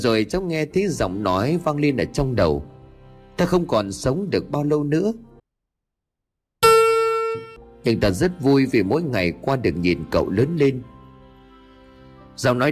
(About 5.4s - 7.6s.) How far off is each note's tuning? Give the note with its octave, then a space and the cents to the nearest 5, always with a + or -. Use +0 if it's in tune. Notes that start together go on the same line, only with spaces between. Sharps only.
A4 +40